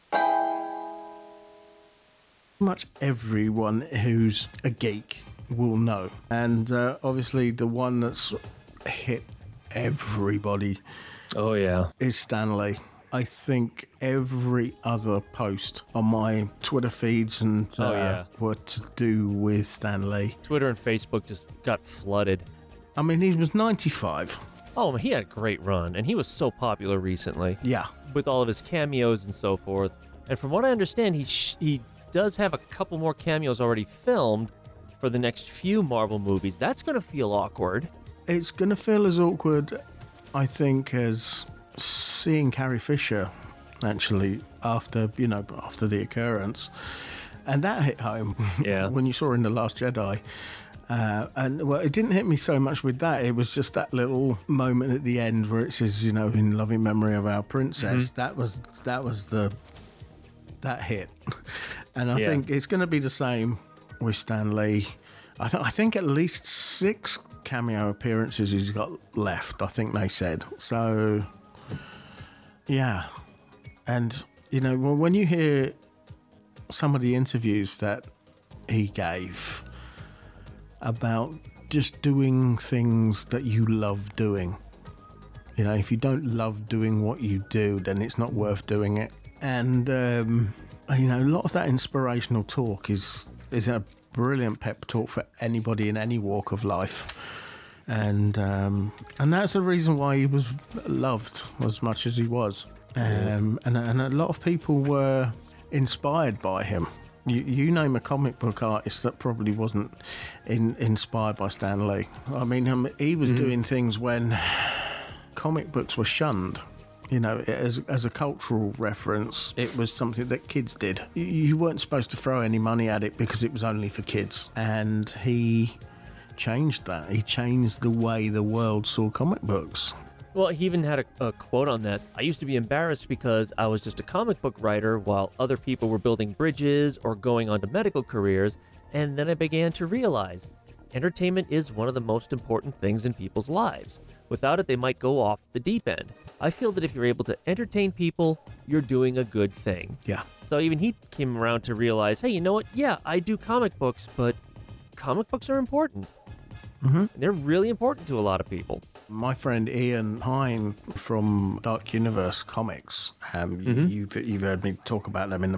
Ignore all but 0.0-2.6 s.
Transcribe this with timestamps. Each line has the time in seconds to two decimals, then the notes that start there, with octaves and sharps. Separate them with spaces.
0.13 G#3 E4 G5 B5